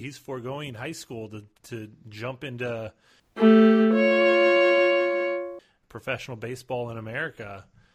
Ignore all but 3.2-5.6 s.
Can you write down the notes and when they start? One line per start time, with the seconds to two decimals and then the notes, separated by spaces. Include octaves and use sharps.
3.38 A3 G4
3.94 F4 C#5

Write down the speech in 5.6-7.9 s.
professional baseball in America.